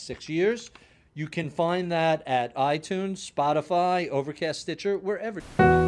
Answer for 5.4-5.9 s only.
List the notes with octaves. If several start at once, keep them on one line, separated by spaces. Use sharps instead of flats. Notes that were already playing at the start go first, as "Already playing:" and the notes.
E2 F#4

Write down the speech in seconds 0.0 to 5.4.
six years. You can find that at iTunes, Spotify, Overcast, Stitcher, wherever